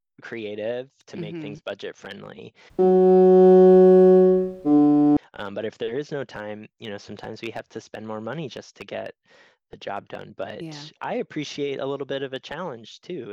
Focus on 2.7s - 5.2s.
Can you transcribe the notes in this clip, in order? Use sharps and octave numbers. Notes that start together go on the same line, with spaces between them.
F#3
D3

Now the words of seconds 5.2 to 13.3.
Um, but if there is no time, you know, sometimes we have to spend more money just to get the job done. But Yeah. I appreciate a little bit of a challenge too.